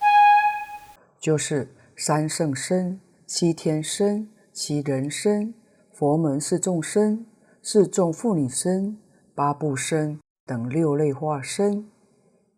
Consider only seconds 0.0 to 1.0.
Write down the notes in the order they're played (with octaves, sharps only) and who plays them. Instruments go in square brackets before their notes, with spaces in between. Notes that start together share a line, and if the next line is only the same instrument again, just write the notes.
[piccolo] G#5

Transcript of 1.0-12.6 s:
就是三圣身、七天身、七人身、佛门四众生、四众妇女身、八部身等六类化身。